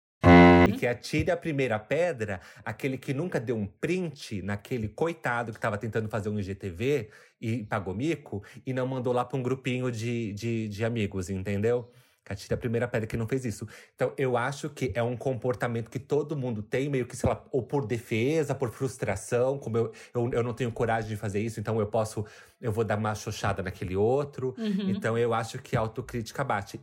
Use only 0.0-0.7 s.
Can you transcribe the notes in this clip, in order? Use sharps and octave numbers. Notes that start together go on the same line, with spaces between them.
F2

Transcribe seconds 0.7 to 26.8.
E que atire a primeira pedra, aquele que nunca deu um print naquele coitado que tava tentando fazer um IGTV e pagou mico e não mandou lá pra um grupinho de, de, de amigos, entendeu? Catira a primeira pedra que não fez isso. Então, eu acho que é um comportamento que todo mundo tem, meio que, sei lá, ou por defesa, por frustração, como eu, eu, eu não tenho coragem de fazer isso, então eu posso, eu vou dar uma xoxada naquele outro. Uhum. Então, eu acho que a autocrítica bate.